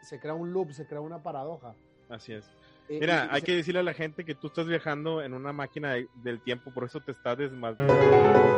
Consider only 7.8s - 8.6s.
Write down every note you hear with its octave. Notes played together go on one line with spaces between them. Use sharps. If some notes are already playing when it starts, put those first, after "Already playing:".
Already playing: C#3
B2 B4
G#4
B2
F#4
G#3 A4
B2 B4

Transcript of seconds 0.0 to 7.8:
Se crea un loop, se crea una paradoja. Así es. Eh, Mira, hay que decirle a la gente que tú estás viajando en una máquina del tiempo, por eso te está